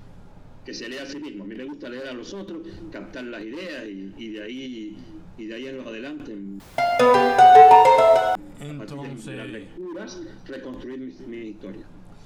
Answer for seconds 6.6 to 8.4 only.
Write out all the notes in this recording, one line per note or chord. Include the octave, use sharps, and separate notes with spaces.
F5
B3
G4
F#5
A4
A#5
C5
E5
F#5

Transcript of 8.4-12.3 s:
Entonces, de las lecturas, reconstruir mi, mi historia.